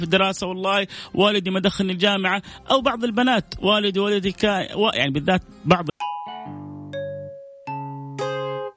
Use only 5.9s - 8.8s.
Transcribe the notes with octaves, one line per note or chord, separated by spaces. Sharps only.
G#5 B5 F7
A3 F#5
G2 D3
C#5
C#3 A5
G#4 C5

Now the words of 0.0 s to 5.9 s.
الدراسة والله والدي ما دخلني الجامعة أو بعض البنات والدي والدي كا يعني بالذات بعض